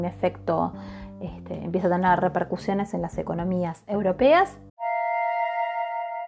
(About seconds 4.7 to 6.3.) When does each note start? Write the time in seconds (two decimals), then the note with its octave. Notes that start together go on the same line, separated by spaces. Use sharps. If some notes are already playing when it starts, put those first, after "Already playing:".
4.79 E5 F5 A#5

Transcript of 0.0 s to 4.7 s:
efecto, este, empieza a tener repercusiones en las economías europeas